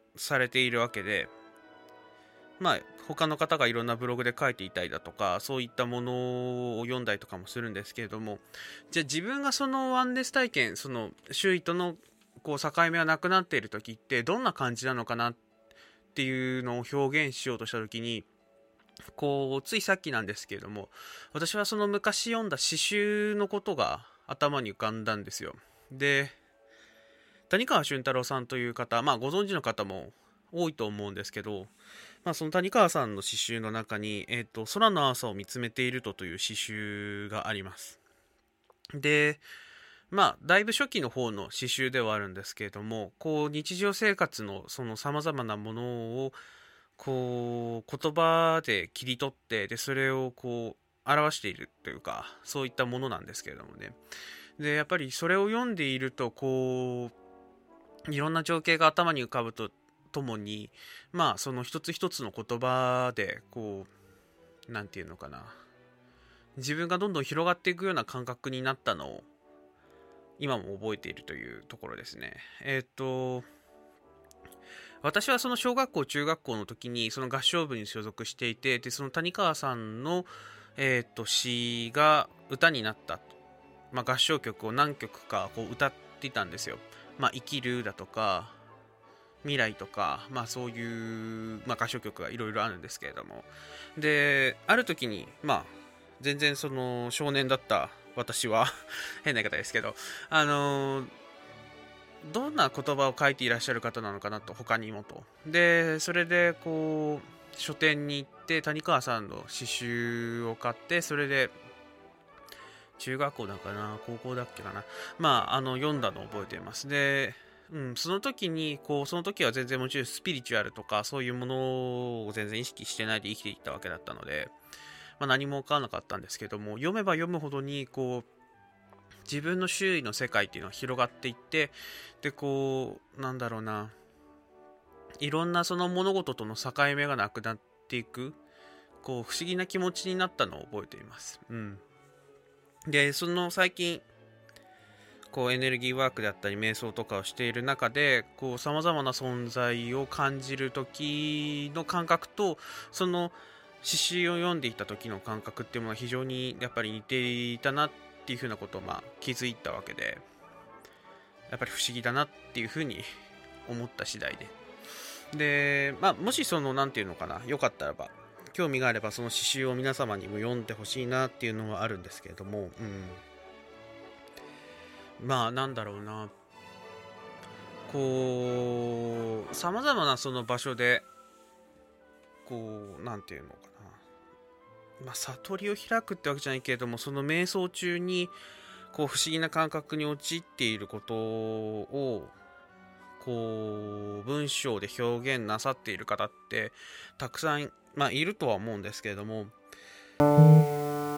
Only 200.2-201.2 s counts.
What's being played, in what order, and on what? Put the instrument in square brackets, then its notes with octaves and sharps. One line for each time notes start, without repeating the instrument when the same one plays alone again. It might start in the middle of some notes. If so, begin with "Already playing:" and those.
Already playing: [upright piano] D3 D4
[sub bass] D#3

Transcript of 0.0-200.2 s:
されているわけでまあ他の方がいろんなブログで書いていたりだとかそういったものを読んだりとかもするんですけれどもじゃあ自分がそのワンネス体験その周囲とのこう境目がなくなっている時ってどんな感じなのかなってっていうのを表現しようとした時にこうついさっきなんですけれども私はその昔読んだ詩集のことが頭に浮かんだんですよ。で谷川俊太郎さんという方まあご存知の方も多いと思うんですけど、まあ、その谷川さんの詩集の中に、えーと「空の朝を見つめていると」という詩集があります。でまあ、だいぶ初期の方の詩集ではあるんですけれども、こう、日常生活のその様々なものを、こう、言葉で切り取って、で、それをこう、表しているというか、そういったものなんですけれどもね。で、やっぱりそれを読んでいると、こう、いろんな情景が頭に浮かぶとともに、まあ、その一つ一つの言葉で、こう、なんていうのかな。自分がどんどん広がっていくような感覚になったのを、今も覚えているというところですね。えっ、と、私はその小学校、中学校の時にその合唱部に所属していて、で、その谷川さんの、えっ、と、詩が歌になった、まあ、合唱曲を何曲かこう歌ってたんですよ。まあ、生きるだとか、未来とか、まあそういう、まあ、合唱曲がいろいろあるんですけれども。で、ある時に、まあ、全然その少年だった私は変な言い方ですけど、あのー、どんな言葉を書いていらっしゃる方なのかなと、他にもと。で、それで、こう、書店に行って、谷川さんの詩集を買って、それで、中学校だかな、高校だっけかな。まあ、あの、読んだのを覚えています。で、うん、その時に、こう、その時は全然もちろんスピリチュアルとか、そういうものを全然意識してないで生きていったわけだったので、まあ、何も分からなかったんですけども読めば読むほどにこう自分の周囲の世界っていうのは広がっていってでこうなんだろうないろんなその物事との境目がなくなっていくこう不思議な気持ちになったのを覚えています。うん、で、その最近、こうエネルギーワークであったり瞑想とかをしている中でこう様々な存在を感じる時の感覚とその詩集を読んでいた時の感覚っていうものは非常にやっぱり似ていたなっていうふうなことをまあ気づいたわけでやっぱり不思議だなっていうふうに思った次第で。でまあもしその何て言うのかなよかったらば興味があればその詩集を皆様にも読んでほしいなっていうのはあるんですけれどもうん。まあなんだろうな。こうさまざまなその場所でこう何て言うのかな。まあ悟りを開くってわけじゃないけれどもその瞑想中にこう不思議な感覚に陥っていることをこう文章で表現なさっている方ってたくさん、まあ、いるとは思うんですけれども